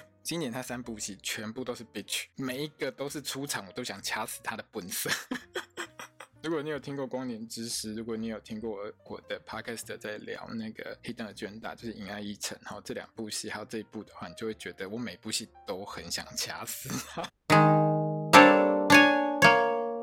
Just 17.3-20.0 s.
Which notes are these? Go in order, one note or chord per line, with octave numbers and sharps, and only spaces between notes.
D#3 G#3
G3 A#3 C4 D4 A4 C#5
D4 C#5 G#5
A#3 C#5